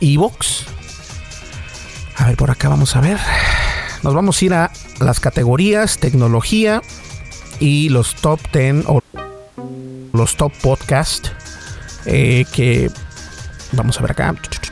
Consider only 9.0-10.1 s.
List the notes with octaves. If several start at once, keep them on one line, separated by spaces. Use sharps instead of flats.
B1 G4 D#5
C3 B3